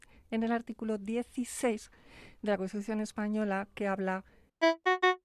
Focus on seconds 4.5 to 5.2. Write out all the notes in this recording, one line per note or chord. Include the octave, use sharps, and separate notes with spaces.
E4
F#4
F#4